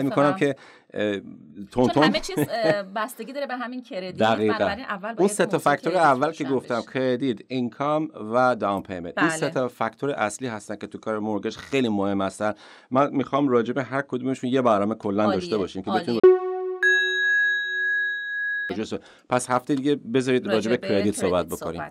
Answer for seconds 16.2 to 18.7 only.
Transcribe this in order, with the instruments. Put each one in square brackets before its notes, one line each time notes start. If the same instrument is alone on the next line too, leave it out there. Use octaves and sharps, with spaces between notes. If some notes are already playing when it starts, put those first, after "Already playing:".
[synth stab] F#4
[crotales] G#6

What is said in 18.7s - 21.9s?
راجع پس هفته دیگه بذارید راجع به کردیت صحبت بکنیم.